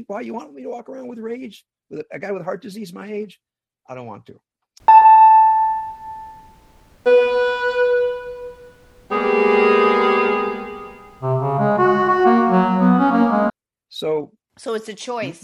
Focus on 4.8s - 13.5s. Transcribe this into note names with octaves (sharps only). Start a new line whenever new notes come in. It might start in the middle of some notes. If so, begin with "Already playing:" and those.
A5
B4
G3 G#3 A#3 B3 G4 G#4
C3
C#3
G#3
F#4
F#4
A#3
F#3
B3
C#4
A#3
G#3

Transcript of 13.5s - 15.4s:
So so it's a choice.